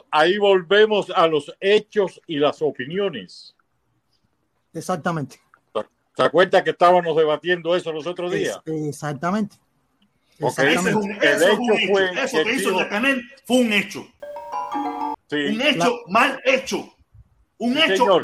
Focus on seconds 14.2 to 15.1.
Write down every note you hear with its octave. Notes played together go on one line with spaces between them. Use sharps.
D5
A#5
B4 G#5 B5 C6
D4 E4 G#5 A#5 D6
A#4 F#5
A5 A#5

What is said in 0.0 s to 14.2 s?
ahí volvemos a los hechos y las opiniones. Exactamente. ¿Se acuerda que estábamos debatiendo eso los otros días? Es- exactamente. Ok. Ese es un, eso El es un hecho hecho. fue Eso que que hizo Yacanel fue un hecho.